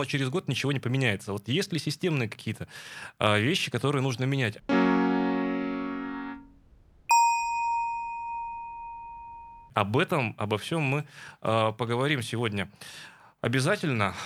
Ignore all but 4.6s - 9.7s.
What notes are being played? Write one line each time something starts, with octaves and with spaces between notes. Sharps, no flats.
F#3 A#3 C#4
A#5 D#7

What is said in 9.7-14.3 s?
Об этом, обо всем мы а, поговорим сегодня. Обязательно.